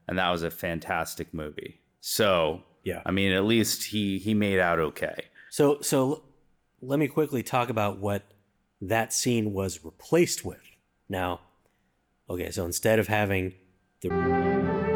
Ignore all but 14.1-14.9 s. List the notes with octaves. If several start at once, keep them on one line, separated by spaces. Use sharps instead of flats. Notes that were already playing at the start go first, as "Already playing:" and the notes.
Already playing: F2 G4
C3
G3
E2 A4